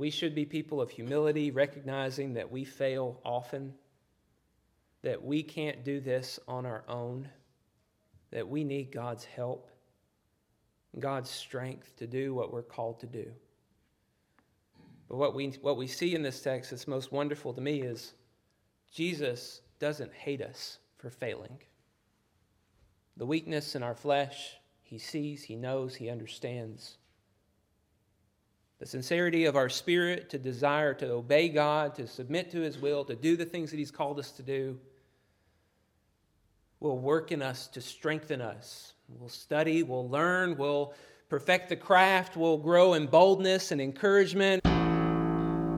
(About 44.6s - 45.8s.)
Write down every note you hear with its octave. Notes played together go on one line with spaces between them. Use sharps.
A1 A2 F#3